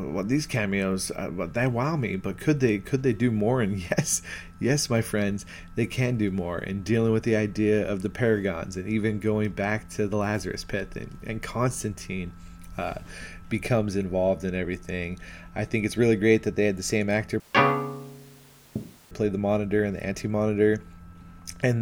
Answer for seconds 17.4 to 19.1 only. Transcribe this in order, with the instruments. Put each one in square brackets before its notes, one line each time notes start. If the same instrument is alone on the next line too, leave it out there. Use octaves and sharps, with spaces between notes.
[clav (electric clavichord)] C#3 B3 D4 G4 C#5